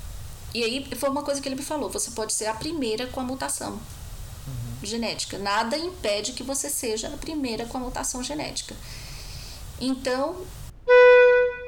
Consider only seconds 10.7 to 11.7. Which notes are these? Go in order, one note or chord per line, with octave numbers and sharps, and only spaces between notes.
B4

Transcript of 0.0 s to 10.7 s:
e aí foi uma coisa que ele me falou: você pode ser a primeira com a mutação genética. Nada impede que você seja a primeira com a mutação genética. Então,